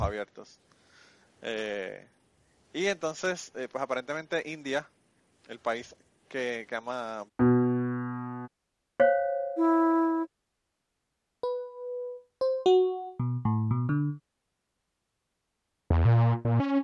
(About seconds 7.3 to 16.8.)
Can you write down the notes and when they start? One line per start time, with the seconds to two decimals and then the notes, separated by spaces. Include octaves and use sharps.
7.39 B2
9.00 C5 C#5 F5
9.56 E4
11.43 B4
12.41 C5
12.66 F#4
13.20 B2
13.45 A2
13.71 B2
13.89 D3
15.90 E2
16.05 A#2
16.45 A#2
16.60 C#4